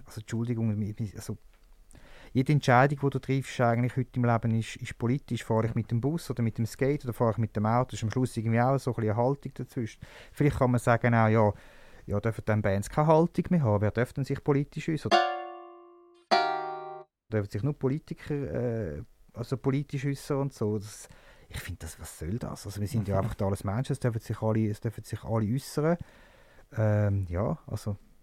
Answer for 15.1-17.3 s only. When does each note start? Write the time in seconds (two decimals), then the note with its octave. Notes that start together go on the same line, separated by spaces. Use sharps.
15.11 F4 C#5 D5 F5 F#5
16.31 D#3 F#4 G4 F5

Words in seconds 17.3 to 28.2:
Dürfen sich nur Politiker äh, also politisch äußern und so? Das, ich finde, das, was soll das? Also wir sind ja einfach alles Menschen, es dürfen sich alle, es dürfen sich alle äußern. Ähm, ja, also